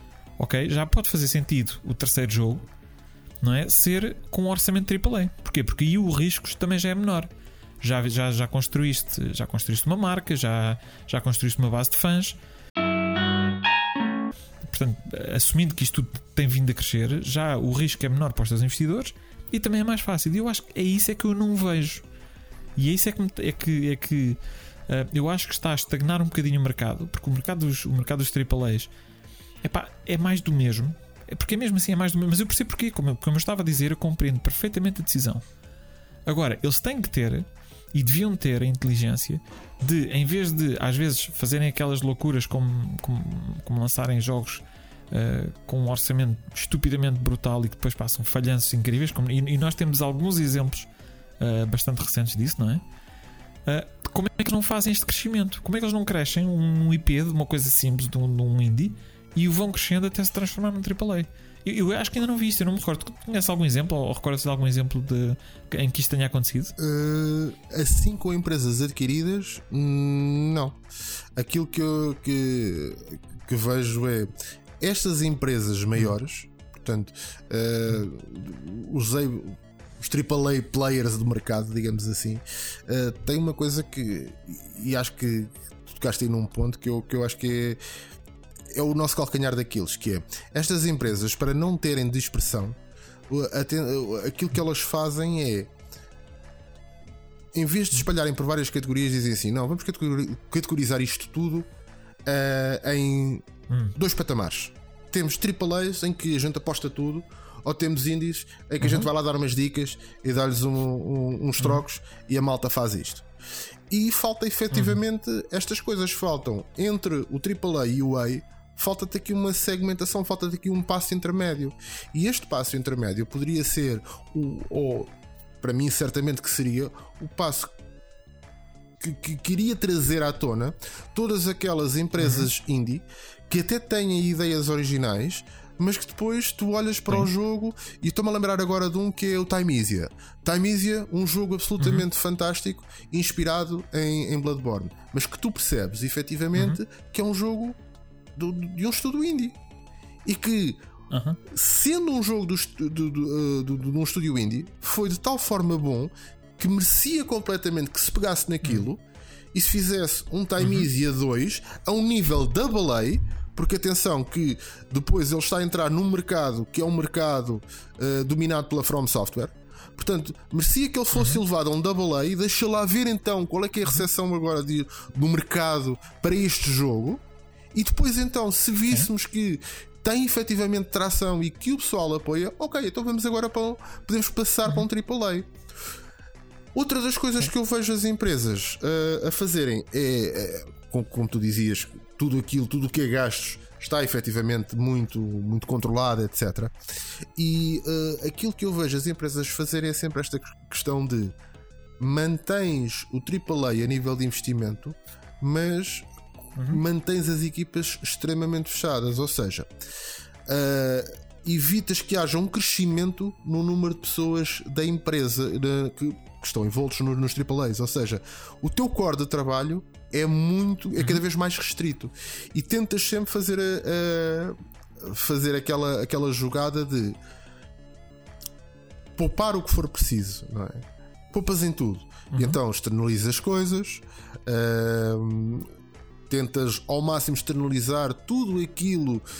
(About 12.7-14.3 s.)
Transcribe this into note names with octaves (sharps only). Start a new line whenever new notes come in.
F#2 E4
G2 F#4
G#5 A#5
A3 C#4